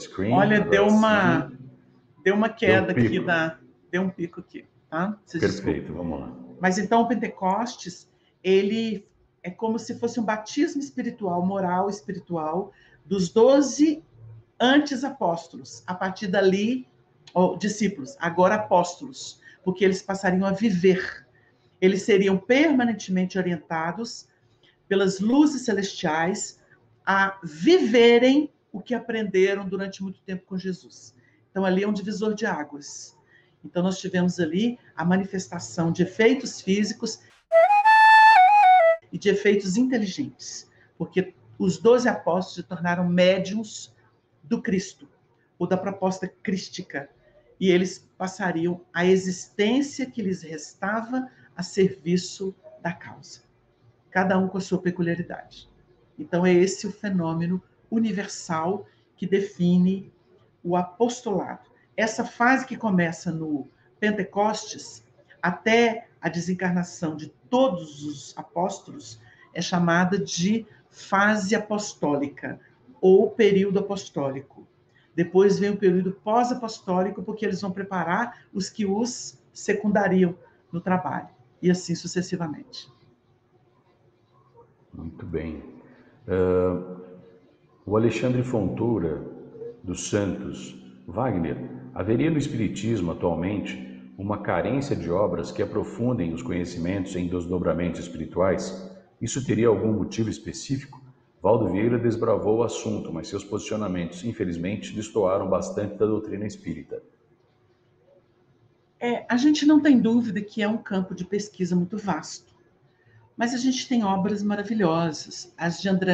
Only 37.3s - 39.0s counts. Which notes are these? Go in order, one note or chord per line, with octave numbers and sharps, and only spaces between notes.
E5
F#5
G#5
A5
F#5
G#5
F#5
E5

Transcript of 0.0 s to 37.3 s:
screen. Olha, deu uma, deu uma queda deu um aqui, da, deu um pico aqui. Tá? Perfeito, vamos lá. Mas então o Pentecostes, ele é como se fosse um batismo espiritual, moral espiritual, dos doze antes apóstolos. A partir dali, ou discípulos, agora apóstolos, porque eles passariam a viver. Eles seriam permanentemente orientados pelas luzes celestiais a viverem o que aprenderam durante muito tempo com Jesus. Então, ali é um divisor de águas. Então, nós tivemos ali a manifestação de efeitos físicos